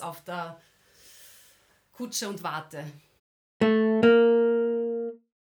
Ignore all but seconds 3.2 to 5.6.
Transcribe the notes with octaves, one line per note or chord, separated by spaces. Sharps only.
A3
A#3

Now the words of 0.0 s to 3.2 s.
auf der Kutsche und warte.